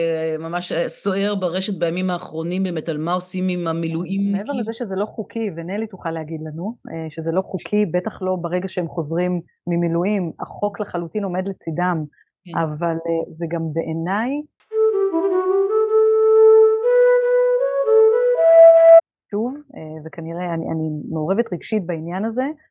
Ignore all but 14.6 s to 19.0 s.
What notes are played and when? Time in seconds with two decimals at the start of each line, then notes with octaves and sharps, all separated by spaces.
14.72 A4
14.92 G4
15.11 E4
15.22 G4
15.30 F#4
15.49 G4
15.68 A4
15.88 A4
16.82 B4
17.22 B4
17.59 C#5
17.85 A4
18.11 B4
18.37 E5
18.74 E5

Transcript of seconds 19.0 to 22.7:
שוב, וכנראה אני, אני מעורבת רגשית בעניין הזה,